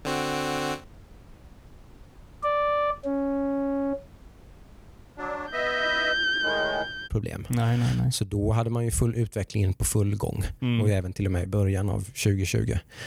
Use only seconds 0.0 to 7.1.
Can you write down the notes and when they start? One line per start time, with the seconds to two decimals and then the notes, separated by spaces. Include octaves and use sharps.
0.05 D3 C4 F#4
2.43 D5
3.05 C#4
5.18 F#3 D4
5.53 B3 D#5 E5 G6
6.43 A2 D#3 G#3